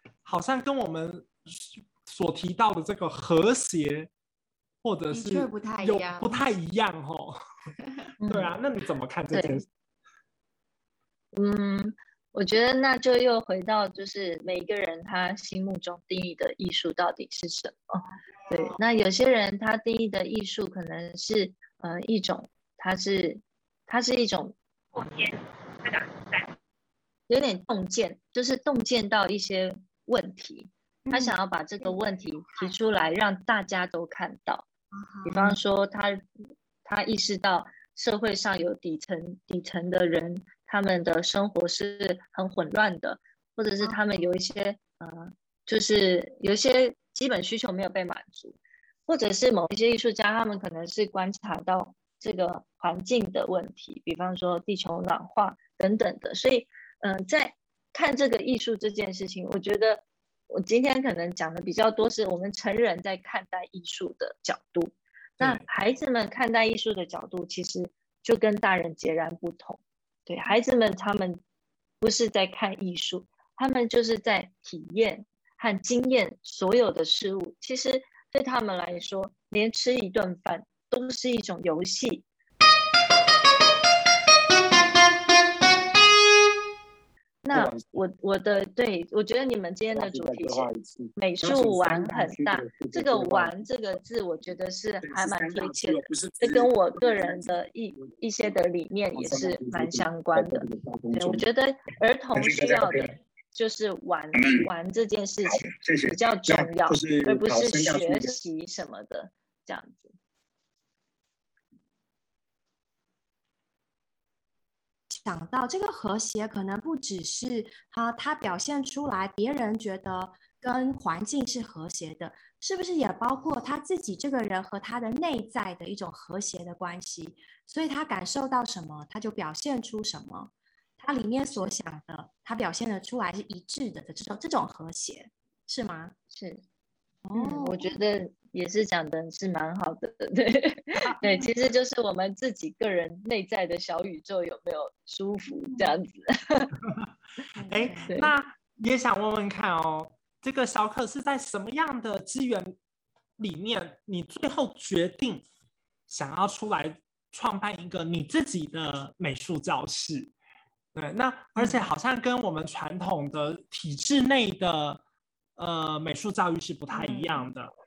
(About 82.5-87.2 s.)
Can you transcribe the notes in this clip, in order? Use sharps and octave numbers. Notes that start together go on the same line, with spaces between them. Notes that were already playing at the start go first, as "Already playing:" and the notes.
D#5
F5
F5
D#5
C#5
D#5
F5
F5
D#5
F#4
F4
F4
F4
F#4
G#4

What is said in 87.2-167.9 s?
那我我的对我觉得你们今天的主题是美术玩很大，这个玩这个字，我觉得是还蛮贴切的，这跟我个人的一一些的理念也是蛮相关的。对，我觉得儿童需要的就是玩玩这件事情比较重要，而不是学习什么的这样子。想到这个和谐，可能不只是他他表现出来，别人觉得跟环境是和谐的，是不是也包括他自己这个人和他的内在的一种和谐的关系？所以他感受到什么，他就表现出什么，他里面所想的，他表现的出来是一致的的这种这种和谐，是吗？是，哦，我觉得。也是讲的是蛮好的， 对对，其实就是我们自己个人内在的小宇宙有没有舒服这样子。哎，那也想问问看哦，这个小可是在什么样的资源里面，你最后决定想要出来创办一个你自己的美术教室？对，那而且好像跟我们传统的体制内的呃美术教育是不太一样的，